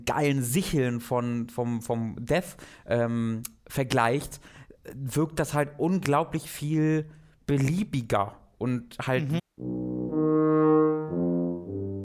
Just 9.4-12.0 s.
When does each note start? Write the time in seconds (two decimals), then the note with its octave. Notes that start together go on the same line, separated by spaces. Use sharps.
9.58 B1
10.09 D#3
11.09 F2
11.64 G2